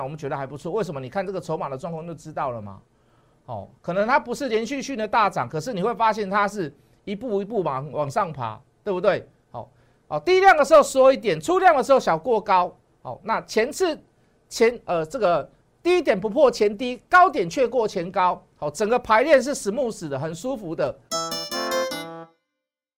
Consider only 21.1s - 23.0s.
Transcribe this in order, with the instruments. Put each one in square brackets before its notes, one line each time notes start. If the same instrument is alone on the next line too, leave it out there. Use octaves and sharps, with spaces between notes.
[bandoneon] E3 [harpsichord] E5
[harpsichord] D5
[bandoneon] A3 C4 F4 [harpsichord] D5
[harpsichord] C5
[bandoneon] E3 [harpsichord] D4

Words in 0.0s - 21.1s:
我们觉得还不错。为什么？你看这个筹码的状况就知道了吗？哦，可能它不是连续性的大涨，可是你会发现它是一步一步往往上爬，对不对？好，哦，低量的时候缩一点，出量的时候小过高，好，那前次前呃这个 低点不破前低，高点却过前高，好，整个排列是 smooth 的，很舒服的。